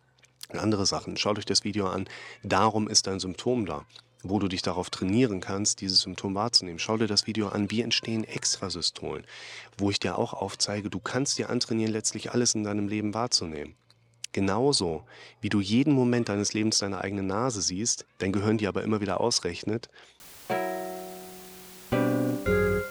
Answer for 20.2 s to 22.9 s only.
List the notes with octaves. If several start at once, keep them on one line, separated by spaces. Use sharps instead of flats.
F#3 E4 A#4
B2 G3 C4 D4 B4 C5
G#1 F#2 F#3 G#4 C5 F6 C7